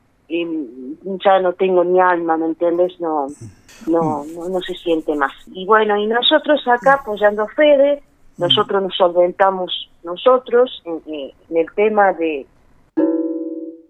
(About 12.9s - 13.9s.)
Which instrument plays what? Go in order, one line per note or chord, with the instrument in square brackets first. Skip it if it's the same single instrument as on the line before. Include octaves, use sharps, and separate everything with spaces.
[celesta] D#4 E4 F#4 B4 C#5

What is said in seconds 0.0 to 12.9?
ya no tengo ni alma, ¿me entiendes? No, mm. no, no, no se siente más. Y bueno, y nosotros acá apoyando a Fede, nosotros nos solventamos nosotros en, el tema de,